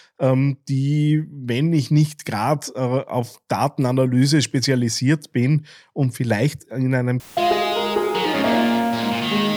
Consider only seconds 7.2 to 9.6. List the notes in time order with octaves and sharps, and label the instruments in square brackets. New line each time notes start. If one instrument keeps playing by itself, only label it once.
[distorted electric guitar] G#3 [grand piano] F4
[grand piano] G#4
A#4
G#4
[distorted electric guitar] F#3 [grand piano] A#4
[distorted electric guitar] F3 [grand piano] D#4
[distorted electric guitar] G#2 [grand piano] C#4
[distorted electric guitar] A#2 [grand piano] A#3
[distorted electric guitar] A#2
G#2
A#2
D#3
[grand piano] G#3